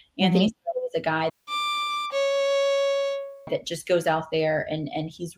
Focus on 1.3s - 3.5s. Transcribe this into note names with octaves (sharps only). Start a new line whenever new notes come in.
D6
C#5